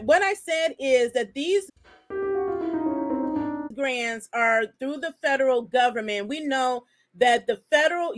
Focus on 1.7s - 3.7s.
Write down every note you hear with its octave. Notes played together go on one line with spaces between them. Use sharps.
G4
G4
F#4
F4
E4
D#4
C#4
D#4
C4
D#4
D4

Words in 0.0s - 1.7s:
what i said is that these